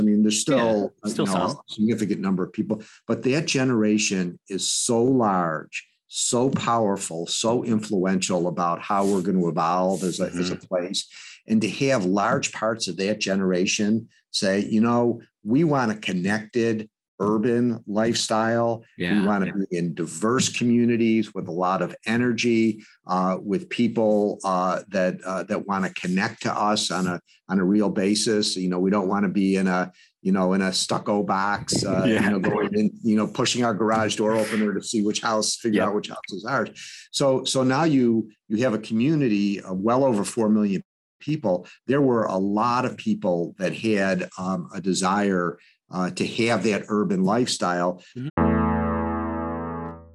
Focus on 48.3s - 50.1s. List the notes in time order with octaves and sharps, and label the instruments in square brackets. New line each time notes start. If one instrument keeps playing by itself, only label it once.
[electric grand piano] E2 A3